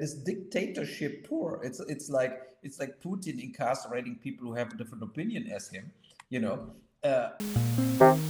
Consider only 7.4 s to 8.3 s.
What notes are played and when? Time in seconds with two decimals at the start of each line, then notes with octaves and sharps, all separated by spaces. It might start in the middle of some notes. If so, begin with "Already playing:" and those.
Already playing: G#3
7.55 A#2
7.78 C4
8.01 C3 D#3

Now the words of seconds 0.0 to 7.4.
is dictatorship poor. It's it's like it's like Putin incarcerating people who have a different opinion as him. You know, uh,